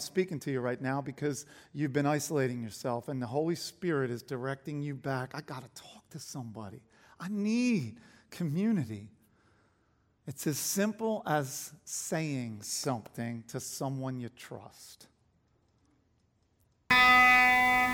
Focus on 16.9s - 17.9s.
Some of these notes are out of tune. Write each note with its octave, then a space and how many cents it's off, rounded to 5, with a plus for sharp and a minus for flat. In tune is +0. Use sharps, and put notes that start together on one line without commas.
B3 +25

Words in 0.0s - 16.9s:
speaking to you right now because you've been isolating yourself, and the Holy Spirit is directing you back. I got to talk to somebody. I need community. It's as simple as saying something to someone you trust.